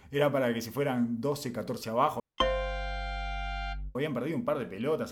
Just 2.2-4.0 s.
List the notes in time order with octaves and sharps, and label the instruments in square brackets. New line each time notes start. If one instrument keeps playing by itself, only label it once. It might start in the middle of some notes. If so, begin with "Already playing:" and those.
[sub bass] G1 [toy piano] C5 E5 [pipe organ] F5 G5 [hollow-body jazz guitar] C6